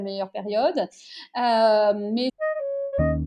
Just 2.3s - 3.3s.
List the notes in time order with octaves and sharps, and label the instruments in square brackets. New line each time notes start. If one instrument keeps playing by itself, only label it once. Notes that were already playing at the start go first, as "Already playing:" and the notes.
[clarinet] D#5
D#5
C#5
C#5
[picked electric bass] D#2 D#3 A#3 C#4 [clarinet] D#5